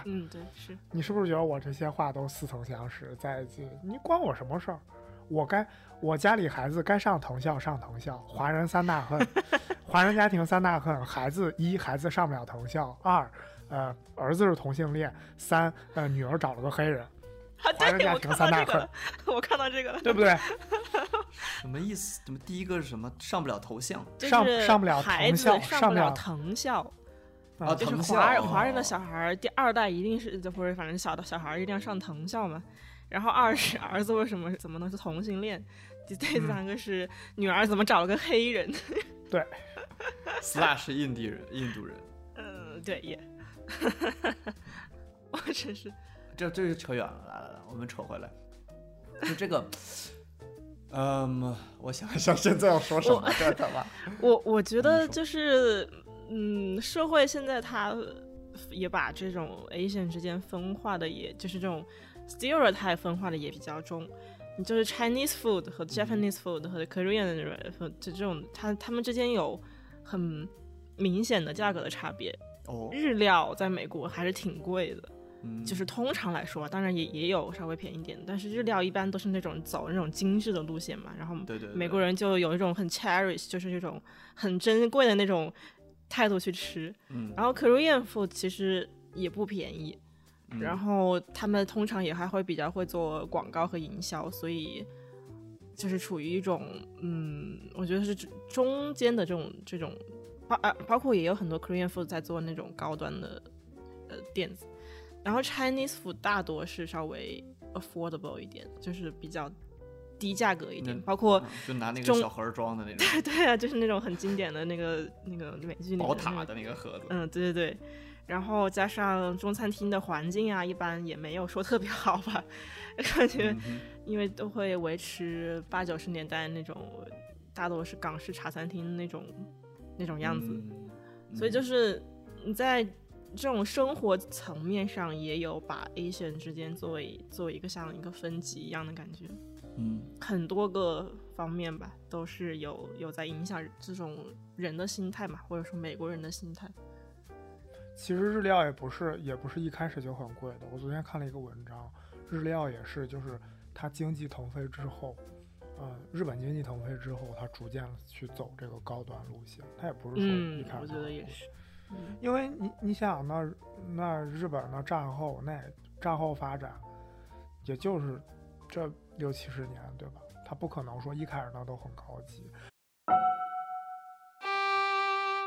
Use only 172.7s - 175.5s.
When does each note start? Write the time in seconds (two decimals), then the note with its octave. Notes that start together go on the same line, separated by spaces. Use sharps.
173.08 F#5 E6
174.43 G4